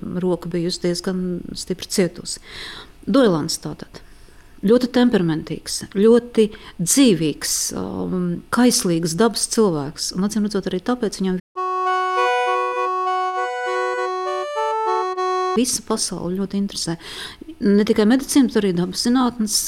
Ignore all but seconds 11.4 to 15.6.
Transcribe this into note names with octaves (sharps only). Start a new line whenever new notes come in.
F#4
F#5
B4
F#4
F#4
F#5
B4
F#4
F#4
D5
A4
F#4
F#4